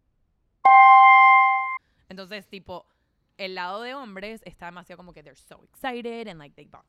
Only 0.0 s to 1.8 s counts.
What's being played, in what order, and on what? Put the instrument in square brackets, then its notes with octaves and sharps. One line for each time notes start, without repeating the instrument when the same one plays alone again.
[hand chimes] G5 [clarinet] C6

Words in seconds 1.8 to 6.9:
Entonces, tipo, el lado de hombres está demasiado como que they're so excited and like they bought